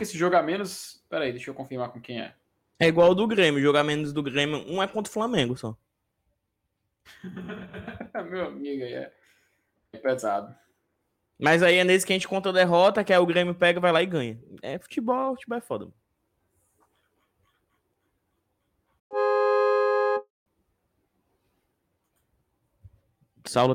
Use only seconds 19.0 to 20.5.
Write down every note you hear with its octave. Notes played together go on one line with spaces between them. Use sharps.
G#4 C5 G#5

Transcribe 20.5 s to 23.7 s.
Saulo